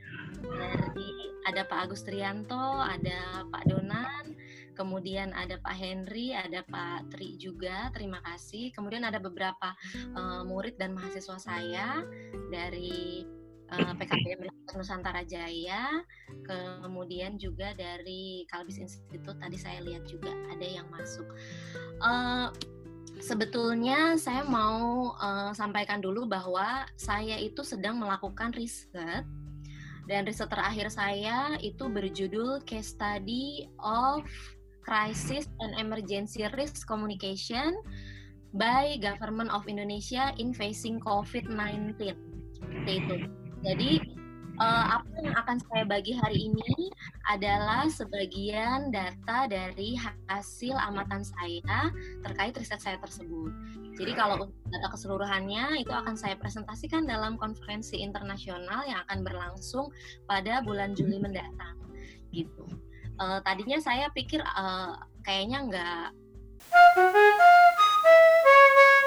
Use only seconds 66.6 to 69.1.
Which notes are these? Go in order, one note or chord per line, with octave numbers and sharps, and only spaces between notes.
F5
F#4
G#4
F5
D#6
E5
C#5
C#5